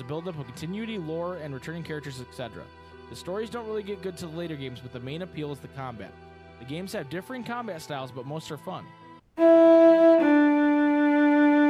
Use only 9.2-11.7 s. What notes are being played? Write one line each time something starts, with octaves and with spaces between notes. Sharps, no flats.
E4
D4